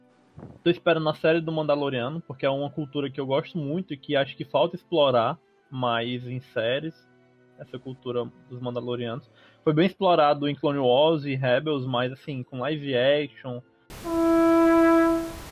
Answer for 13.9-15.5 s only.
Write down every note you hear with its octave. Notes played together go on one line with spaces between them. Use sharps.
E4